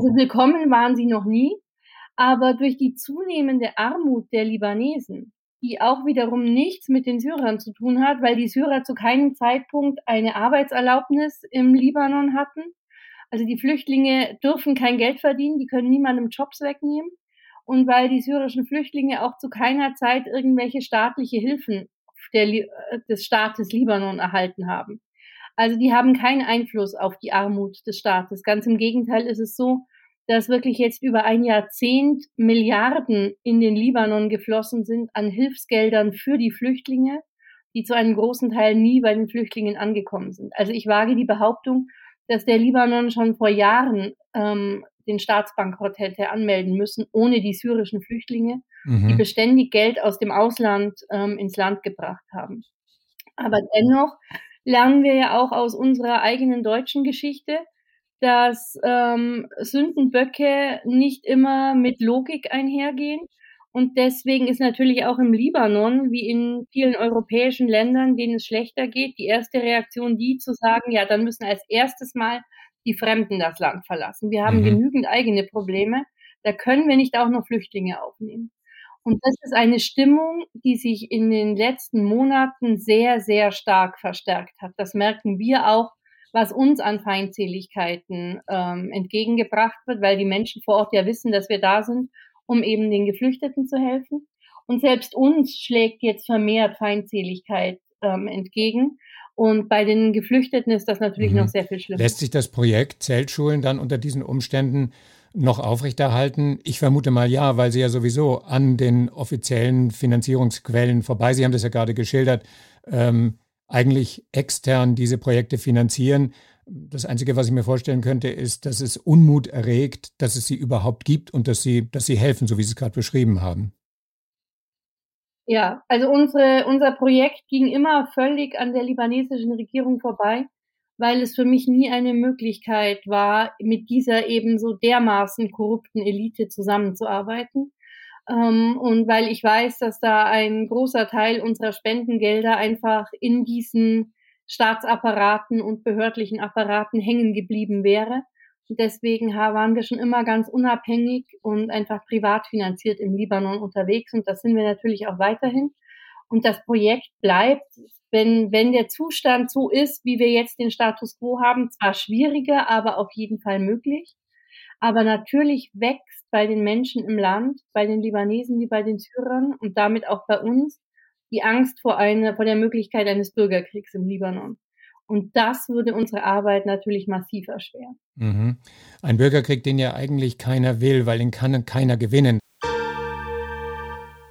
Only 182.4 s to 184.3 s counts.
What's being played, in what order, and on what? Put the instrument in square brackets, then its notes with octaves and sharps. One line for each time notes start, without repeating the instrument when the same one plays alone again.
[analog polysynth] D2 A#4 A5 D6 G6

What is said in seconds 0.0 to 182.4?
Also willkommen waren sie noch nie. Aber durch die zunehmende Armut der Libanesen, die auch wiederum nichts mit den Syrern zu tun hat, weil die Syrer zu keinem Zeitpunkt eine Arbeitserlaubnis im Libanon hatten. Also die Flüchtlinge dürfen kein Geld verdienen, die können niemandem Jobs wegnehmen. Und weil die syrischen Flüchtlinge auch zu keiner Zeit irgendwelche staatliche Hilfen der, des Staates Libanon erhalten haben. Also die haben keinen Einfluss auf die Armut des Staates. Ganz im Gegenteil ist es so, dass wirklich jetzt über ein Jahrzehnt Milliarden in den Libanon geflossen sind an Hilfsgeldern für die Flüchtlinge, die zu einem großen Teil nie bei den Flüchtlingen angekommen sind. Also ich wage die Behauptung, dass der Libanon schon vor Jahren ähm, den Staatsbankrott hätte anmelden müssen, ohne die syrischen Flüchtlinge, mhm. die beständig Geld aus dem Ausland ähm, ins Land gebracht haben. Aber dennoch lernen wir ja auch aus unserer eigenen deutschen Geschichte, dass ähm, Sündenböcke nicht immer mit Logik einhergehen. Und deswegen ist natürlich auch im Libanon, wie in vielen europäischen Ländern, denen es schlechter geht, die erste Reaktion die zu sagen, ja, dann müssen als erstes mal die Fremden das Land verlassen. Wir haben mhm. genügend eigene Probleme. Da können wir nicht auch noch Flüchtlinge aufnehmen. Und das ist eine Stimmung, die sich in den letzten Monaten sehr, sehr stark verstärkt hat. Das merken wir auch was uns an Feindseligkeiten ähm, entgegengebracht wird, weil die Menschen vor Ort ja wissen, dass wir da sind, um eben den Geflüchteten zu helfen. Und selbst uns schlägt jetzt vermehrt Feindseligkeit ähm, entgegen. Und bei den Geflüchteten ist das natürlich mhm. noch sehr viel schlimmer. Lässt sich das Projekt Zeltschulen dann unter diesen Umständen noch aufrechterhalten? Ich vermute mal ja, weil Sie ja sowieso an den offiziellen Finanzierungsquellen vorbei, Sie haben das ja gerade geschildert, ähm, eigentlich extern diese Projekte finanzieren. Das Einzige, was ich mir vorstellen könnte, ist, dass es Unmut erregt, dass es sie überhaupt gibt und dass sie, dass sie helfen, so wie Sie es gerade beschrieben haben. Ja, also unsere, unser Projekt ging immer völlig an der libanesischen Regierung vorbei, weil es für mich nie eine Möglichkeit war, mit dieser eben so dermaßen korrupten Elite zusammenzuarbeiten. Ähm, und weil ich weiß, dass da ein großer Teil unserer Spendengelder einfach in diesen Staatsapparaten und behördlichen Apparaten hängen geblieben wäre. Und deswegen waren wir schon immer ganz unabhängig und einfach privat finanziert im Libanon unterwegs. Und das sind wir natürlich auch weiterhin. Und das Projekt bleibt, wenn, wenn der Zustand so ist, wie wir jetzt den Status quo haben, zwar schwieriger, aber auf jeden Fall möglich. Aber natürlich wächst bei den Menschen im Land, bei den Libanesen wie bei den Syrern und damit auch bei uns die Angst vor, einer, vor der Möglichkeit eines Bürgerkriegs im Libanon. Und das würde unsere Arbeit natürlich massiv erschweren. Mhm. Ein Bürgerkrieg, den ja eigentlich keiner will, weil ihn kann keiner gewinnen.